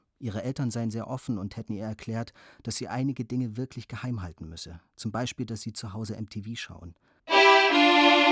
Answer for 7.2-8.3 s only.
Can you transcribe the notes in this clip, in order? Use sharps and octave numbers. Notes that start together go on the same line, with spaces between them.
E4 G4
D4 F4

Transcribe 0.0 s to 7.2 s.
Ihre Eltern seien sehr offen und hätten ihr erklärt, dass sie einige Dinge wirklich geheim halten müsse. Zum Beispiel, dass sie zu Hause MTV schauen,